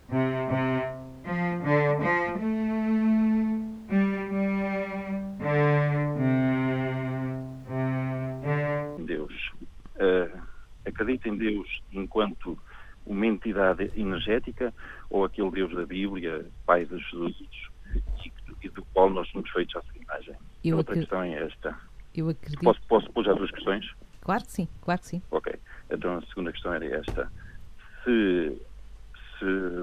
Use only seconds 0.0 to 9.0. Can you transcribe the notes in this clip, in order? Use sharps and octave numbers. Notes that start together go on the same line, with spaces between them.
C3
C3
F3
D3
F3
A3
G3
G3
D3
C3
C3
D3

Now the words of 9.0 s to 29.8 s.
em Deus. acredita em Deus enquanto uma entidade energética ou aquele Deus da Bíblia, Pai de Jesus, e, e do qual nós somos feitos à sua imagem? Eu outra acred... questão é esta. Eu acredito. Posso, posso pôr já duas questões? Claro que sim, claro que sim. Ok. Então a segunda questão era esta. Se, se